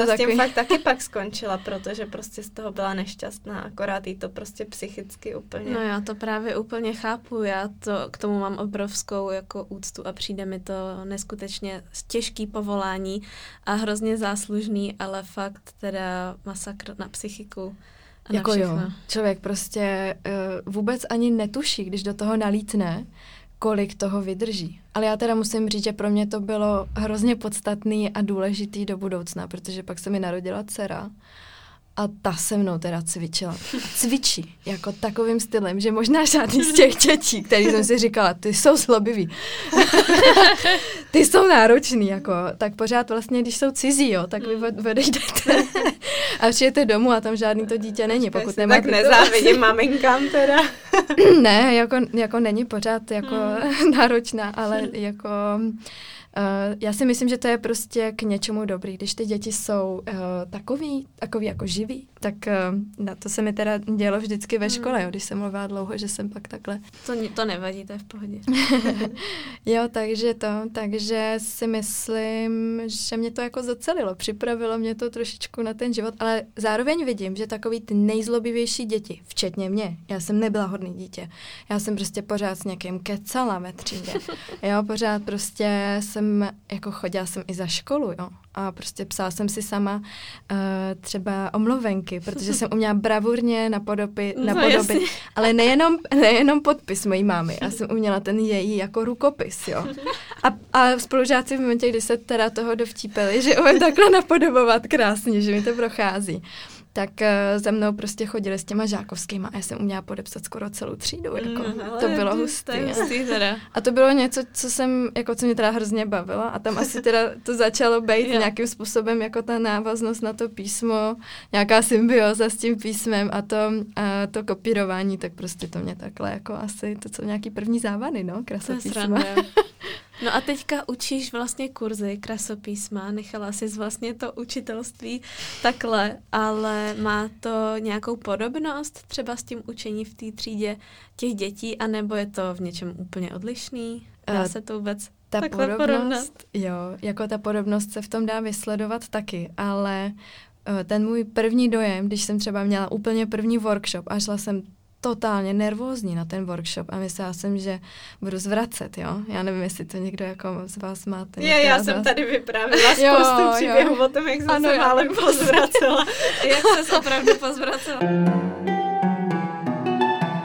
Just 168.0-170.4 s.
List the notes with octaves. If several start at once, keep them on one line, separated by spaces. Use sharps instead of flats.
F3
F#2
G4
F#3
E3
B2
F#4
A5
E3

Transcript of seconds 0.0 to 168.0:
to takový... s tím fakt taky pak skončila, protože prostě z toho byla nešťastná, akorát jí to prostě psychicky úplně. No já to právě úplně chápu, já to k tomu mám obrovskou jako úctu a přijde mi to neskutečně těžký povolání a hrozně záslužný, ale fakt teda masakr na psychiku. Jako jo, člověk prostě uh, vůbec ani netuší, když do toho nalítne, kolik toho vydrží. Ale já teda musím říct, že pro mě to bylo hrozně podstatný a důležitý do budoucna, protože pak se mi narodila dcera a ta se mnou teda cvičila. Cvičí jako takovým stylem, že možná žádný z těch dětí, který jsem si říkala, ty jsou slabivý. ty jsou náročný, jako, tak pořád vlastně, když jsou cizí, jo, tak vy odejdete a přijete domů a tam žádný to dítě není, pokud nemáte... Tak nezávidím maminkám teda. ne, jako, jako není pořád jako hmm. náročná, ale jako Uh, já si myslím, že to je prostě k něčemu dobrý. Když ty děti jsou uh, takový, takový jako živí, tak uh, na to se mi teda dělo vždycky ve škole, hmm. jo, když jsem mluvila dlouho, že jsem pak takhle. To, to nevadí, to je v pohodě. jo, takže to, takže si myslím, že mě to jako zacelilo, připravilo mě to trošičku na ten život, ale zároveň vidím, že takový ty nejzlobivější děti, včetně mě, já jsem nebyla hodný dítě, já jsem prostě pořád s někým kecala ve třídě, jo, pořád prostě jsem, jako chodila jsem i za školu, jo, a prostě psala jsem si sama uh, třeba omluvenky, protože jsem uměla bravurně napodobit, no, napodobit. ale nejenom, nejenom podpis mojí mámy, já jsem uměla ten její jako rukopis, jo. A, a spolužáci v momentě, kdy se teda toho dovtípili, že umím takhle napodobovat krásně, že mi to prochází, tak uh, za mnou prostě chodili s těma žákovskýma a já jsem uměla podepsat skoro celou třídu. Jako. Mm, to bylo hustý. Hustý teda. A to bylo něco, co jsem, jako co mě teda hrozně bavilo a tam asi teda to začalo být Jo. nějakým způsobem jako ta návaznost na to písmo, nějaká symbioza s tím písmem a to, a to kopírování, tak prostě to mě takhle jako asi, to jsou nějaký první závady, no, krasopísma. sranda. No a teďka učíš vlastně kurzy krasopísma, nechala jsi vlastně to učitelství takhle, ale má to nějakou podobnost třeba s tím učení v té třídě těch dětí, anebo je to v něčem úplně odlišný? Dá Eh, se to vůbec Ta takhle podobnost, porovnat? jo, jako ta podobnost se v tom dá vysledovat taky, ale eh, ten můj první dojem, když jsem třeba měla úplně první workshop a šla jsem totálně nervózní na ten workshop a myslela jsem, že budu zvracet, jo. Já nevím, jestli to někdo jako z vás máte. Je, já jsem vás. tady vyprávila Jo, spoustu jo. příběhů o tom, jak jsem Ano, se já málem taky. pozvracela. Jak se opravdu pozvracela?